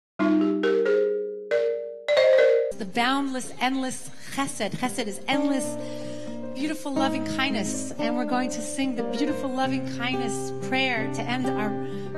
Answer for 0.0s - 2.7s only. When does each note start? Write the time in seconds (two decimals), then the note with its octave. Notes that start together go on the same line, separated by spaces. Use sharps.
0.19 G3 C4 D#4 F4
0.41 G4
0.63 G4 A#4
0.85 G#4 C5
1.51 A#4 D5
2.08 D5
2.17 C5 D#5
2.33 C5
2.38 A#4 D5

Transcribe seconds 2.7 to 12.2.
the boundless, endless chesed. Chesed is endless, beautiful, loving kindness. And we're going to sing the beautiful, loving kindness prayer to end our